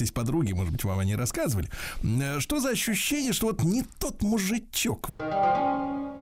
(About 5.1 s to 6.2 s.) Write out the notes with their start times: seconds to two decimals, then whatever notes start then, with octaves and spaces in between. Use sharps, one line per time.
5.20 D#3
5.31 G3
5.43 F3
5.55 C#4